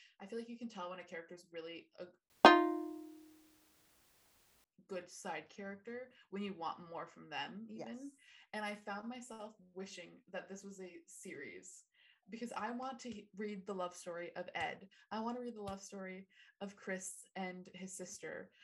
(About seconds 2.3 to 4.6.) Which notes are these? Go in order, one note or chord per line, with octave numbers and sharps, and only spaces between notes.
D#4 F4